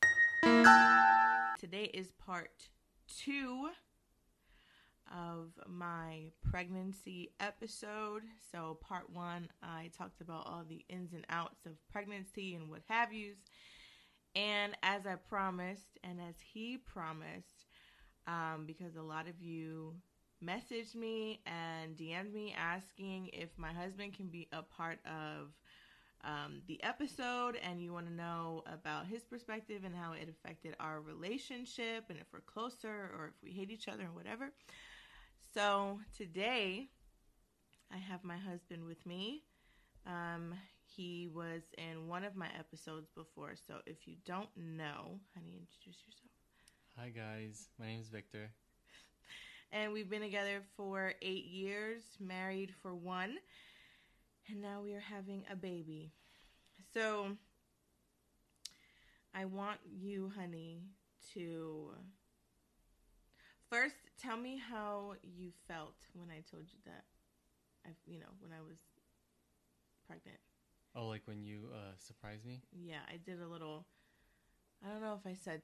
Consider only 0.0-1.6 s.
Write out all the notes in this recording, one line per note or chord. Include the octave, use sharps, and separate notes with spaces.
A#6
A#3 E4
G5 A5 E6 F#6 G#6